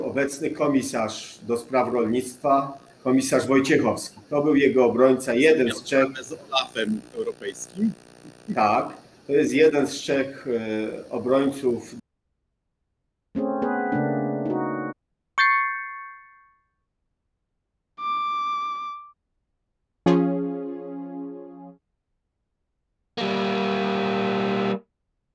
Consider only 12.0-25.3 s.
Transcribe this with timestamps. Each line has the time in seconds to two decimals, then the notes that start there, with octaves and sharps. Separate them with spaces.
13.35 A3 C4 C#4 G#4
13.62 B3 G#4 B4
13.92 C#3 A3 A#3 D4
14.46 D#4 F#4
15.38 C#6 G6 A6 C7 C#7
18.00 D6
20.06 F3 C#4 F4 G#4
23.18 G3 A#3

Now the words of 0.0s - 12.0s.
obecny komisarz do spraw rolnictwa, komisarz Wojciechowski. To był jego obrońca, jeden z trzech. Z Olafem europejskim. Tak. To jest jeden z trzech e, obrońców